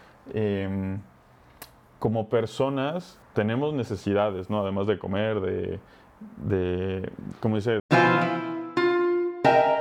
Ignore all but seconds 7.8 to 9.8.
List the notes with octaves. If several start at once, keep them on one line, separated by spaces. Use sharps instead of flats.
B2 E3 F3 E4 F4 G#5
E4
F4
A#4 D#5 E5 G5 G#5 A#5